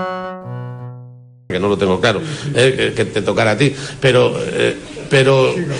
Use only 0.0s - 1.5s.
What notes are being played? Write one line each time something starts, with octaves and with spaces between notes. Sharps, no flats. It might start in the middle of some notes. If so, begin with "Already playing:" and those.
Already playing: F#3
B2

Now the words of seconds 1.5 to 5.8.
que no lo tengo claro, eh, que, te tocara a ti, pero... Eh, pero